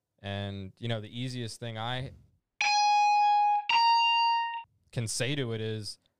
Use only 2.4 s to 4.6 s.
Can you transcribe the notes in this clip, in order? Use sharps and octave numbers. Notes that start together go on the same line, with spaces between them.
G#5
A#5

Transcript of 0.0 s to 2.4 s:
And, you know, the easiest thing I